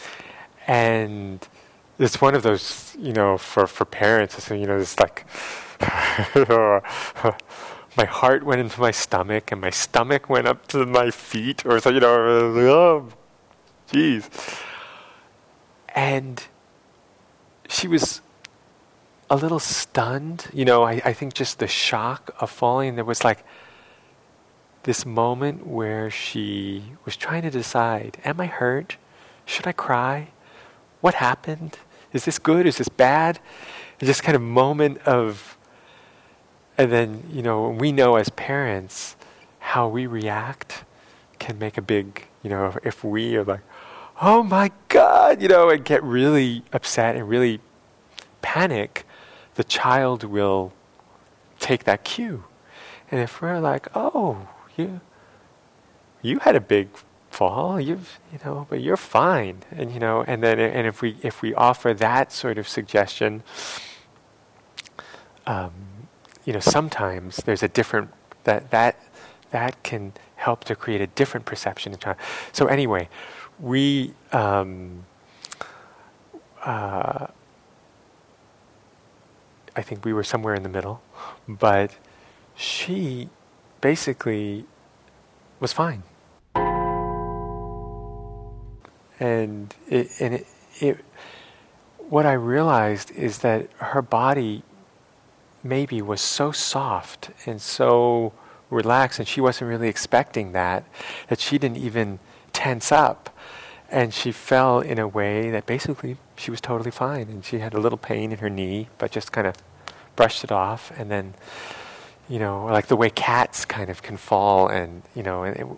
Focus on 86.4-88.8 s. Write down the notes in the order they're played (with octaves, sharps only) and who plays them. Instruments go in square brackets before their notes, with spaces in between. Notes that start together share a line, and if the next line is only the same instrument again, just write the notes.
[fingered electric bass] G1 A#2 [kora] F3 [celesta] G#4 F5 G5 [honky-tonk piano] B5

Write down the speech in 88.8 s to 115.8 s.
and it, and it, it, what I realized is that her body maybe was so soft and so relaxed, and she wasn't really expecting that, that she didn't even tense up, and she fell in a way that basically she was totally fine, and she had a little pain in her knee, but just kind of brushed it off, and then you know, like the way cats kind of can fall, and you know, and it,